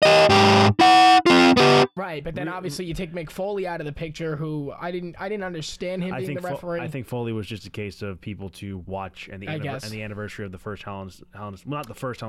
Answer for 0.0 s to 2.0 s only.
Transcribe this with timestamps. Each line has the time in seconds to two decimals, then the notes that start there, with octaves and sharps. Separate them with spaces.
0.03 G4 D#5
0.30 G#2 G4
0.80 E4 F#5
1.26 C4 F4
1.57 B3 G4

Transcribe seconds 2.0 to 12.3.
Right, but then Re- obviously you take Mick Foley out of the picture, who I didn't, I didn't understand him I being think the Fo- referee. I think Foley was just a case of people to watch and the I anniver- guess. and the anniversary of the first Hell in, Hell in, well, not the first Hell